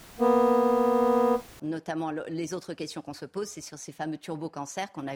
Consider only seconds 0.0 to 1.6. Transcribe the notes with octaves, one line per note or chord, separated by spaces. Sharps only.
A#3 B3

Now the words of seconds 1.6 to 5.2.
Notamment, le- les autres questions qu'on se pose, c'est sur ces fameux turbocancers qu'on a